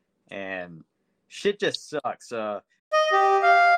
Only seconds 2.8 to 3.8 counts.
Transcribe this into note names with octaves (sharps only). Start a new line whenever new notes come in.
D#5
G4
F5